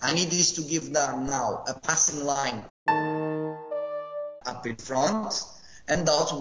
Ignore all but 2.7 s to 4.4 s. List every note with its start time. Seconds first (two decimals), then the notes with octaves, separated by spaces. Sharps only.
2.88 D#3 A5
3.72 D5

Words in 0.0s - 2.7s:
I need this to give them now a passing line